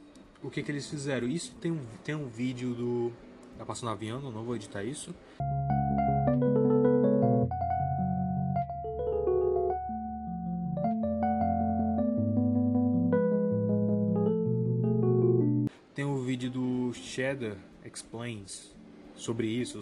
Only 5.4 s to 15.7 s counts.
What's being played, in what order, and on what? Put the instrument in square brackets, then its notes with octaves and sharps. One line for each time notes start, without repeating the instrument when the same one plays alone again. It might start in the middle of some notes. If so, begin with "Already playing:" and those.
Already playing: [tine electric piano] C#2 C#3 F5
C#3
C#2 F#5
C#2
F5
C#3
B3 D5
B4
G#3
A4
B3
A4
B3 B4
G#3 C#5
B2 F5
F2
F#5
F2 F5
F#5
C#3
F#3
F#3
C#3
D2 F5
F5
D2
A4
D2
B4
A4
D2 G#4
F#4
D2
G#4
D2
F5
D2 F#5
A3
D2
F3
F3
D3
D5
A3 F5
F2 D5
A3 F#5
F2 F5
A3
A3
B3 D5
G#2
B3
B3
B3
F3
G#3 B4
G#3
A2
G#3
G#3
F3
G#4
A3 A4
B2
B2
A3 G#4
B2 F#4
B2 F4
A3 D4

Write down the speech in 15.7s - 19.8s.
Tem um vídeo do Cheddar Explains sobre isso.